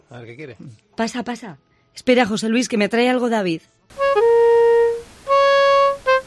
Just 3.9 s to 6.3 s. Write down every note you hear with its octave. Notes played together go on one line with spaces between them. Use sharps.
C#5
G#4
A#4
C#5
C5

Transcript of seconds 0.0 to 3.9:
A ver qué quiere. Pasa, pasa. Espera, José Luis, que me trae algo David.